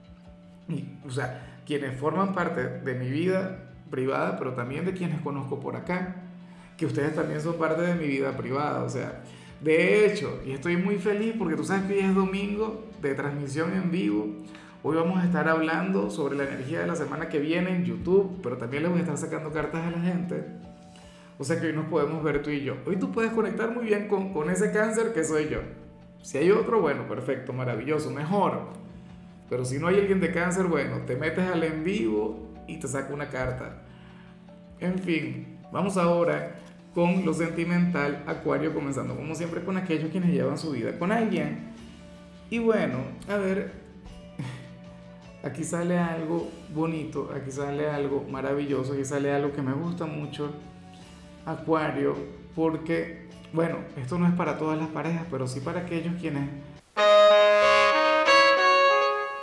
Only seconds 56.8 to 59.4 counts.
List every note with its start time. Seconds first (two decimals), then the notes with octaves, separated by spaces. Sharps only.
56.97 G#3 D#5
57.29 G#3
57.62 C#5
57.93 D#4
58.25 E4 C#5
58.57 F#4 C#5
58.90 G#4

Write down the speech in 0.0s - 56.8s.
Y, o sea, quienes forman parte de mi vida privada, pero también de quienes conozco por acá, que ustedes también son parte de mi vida privada. O sea, de hecho, y estoy muy feliz porque tú sabes que hoy es domingo de transmisión en vivo. Hoy vamos a estar hablando sobre la energía de la semana que viene en YouTube, pero también le voy a estar sacando cartas a la gente. O sea que hoy nos podemos ver tú y yo. Hoy tú puedes conectar muy bien con, con ese cáncer que soy yo. Si hay otro, bueno, perfecto, maravilloso, mejor. Pero si no hay alguien de cáncer, bueno, te metes al en vivo y te saca una carta. En fin, vamos ahora con lo sentimental, Acuario, comenzando como siempre con aquellos quienes llevan su vida con alguien. Y bueno, a ver, aquí sale algo bonito, aquí sale algo maravilloso, aquí sale algo que me gusta mucho, Acuario, porque, bueno, esto no es para todas las parejas, pero sí para aquellos quienes